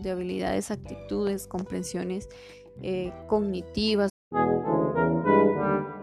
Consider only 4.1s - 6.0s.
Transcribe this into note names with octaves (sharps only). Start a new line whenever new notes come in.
E2 B2 G#3 G#4
D2 C#3 E3 G#3 A4
E2 C#3 E3 A#4
G2 E3 G#3 B4
D#2 D3 G3